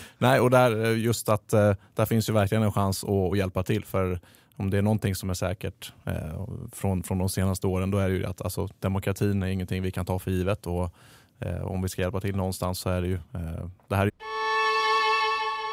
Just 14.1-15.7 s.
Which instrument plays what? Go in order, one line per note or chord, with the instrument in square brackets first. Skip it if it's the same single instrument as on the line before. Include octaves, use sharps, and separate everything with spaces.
[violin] A4 C#6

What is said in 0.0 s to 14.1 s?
Nej, och där, eh, just att där finns ju verkligen en chans att, att hjälpa till. För om det är någonting som är säkert eh, från, från de senaste åren, då är det ju att alltså, demokratin är ingenting vi kan ta för givet. Och, eh, om vi ska hjälpa till någonstans så är det ju, eh, det här är